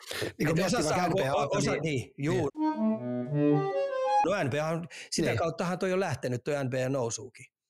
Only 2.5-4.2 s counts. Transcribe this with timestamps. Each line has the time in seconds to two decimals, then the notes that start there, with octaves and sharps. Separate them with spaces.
2.57 D#4
2.75 A3
2.92 B2
3.28 D3
3.51 G4
3.72 C#5
3.89 C5
4.06 G#5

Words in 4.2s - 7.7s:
no NBA on, sitä niin. kauttahan toi on lähtenyt toi NBA nousuukin